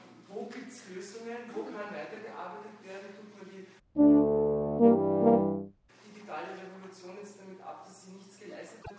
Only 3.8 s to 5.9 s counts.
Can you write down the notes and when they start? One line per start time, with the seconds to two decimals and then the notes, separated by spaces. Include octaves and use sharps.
3.96 D2 D3 A3 D4
4.80 G2 E3 G3 A#3
5.22 A#3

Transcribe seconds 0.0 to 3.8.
wo gibt es Lösungen, wo kann weitergearbeitet werden, tut man die